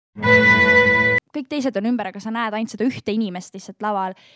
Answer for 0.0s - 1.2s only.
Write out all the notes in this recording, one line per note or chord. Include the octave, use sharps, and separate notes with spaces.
A2 B4